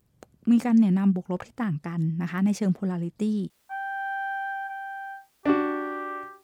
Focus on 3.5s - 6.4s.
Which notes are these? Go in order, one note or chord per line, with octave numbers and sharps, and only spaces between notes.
G5
G5
D4 F#4 G4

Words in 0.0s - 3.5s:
มีการเหนี่ยวนำบวกลบที่ต่างกันนะคะ ในเชิง polarity